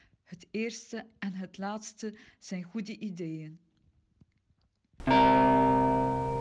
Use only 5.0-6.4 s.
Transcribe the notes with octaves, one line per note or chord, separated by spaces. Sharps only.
C3 A#4